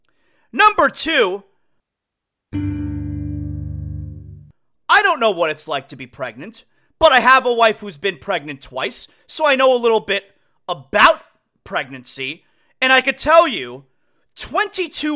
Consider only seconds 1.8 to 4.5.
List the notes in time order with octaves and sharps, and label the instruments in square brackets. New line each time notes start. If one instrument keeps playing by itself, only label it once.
[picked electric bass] D2 G2 D4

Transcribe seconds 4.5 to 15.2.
I don't know what it's like to be pregnant, but I have a wife who's been pregnant twice, so I know a little bit about pregnancy, and I could tell you 22